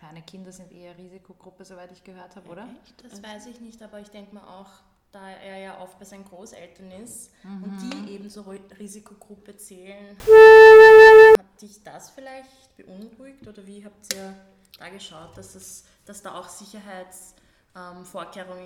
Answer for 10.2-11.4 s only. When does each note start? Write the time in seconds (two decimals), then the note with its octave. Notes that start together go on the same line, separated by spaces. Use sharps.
10.28 A4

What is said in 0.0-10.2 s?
kleine Kinder sind eher Risikogruppe, soweit ich gehört habe, oder? Das weiß ich nicht, aber ich denke mir auch, da er ja oft bei seinen Großeltern ist mhm. und die eben zur Risikogruppe zählen,